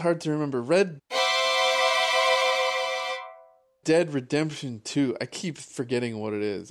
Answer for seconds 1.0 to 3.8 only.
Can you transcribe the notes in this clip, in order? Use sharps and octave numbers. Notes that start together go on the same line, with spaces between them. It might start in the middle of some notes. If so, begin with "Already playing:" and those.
C5 E5 F#5 B5 C6 D6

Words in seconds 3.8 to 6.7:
Dead Redemption Two. I keep forgetting what it is.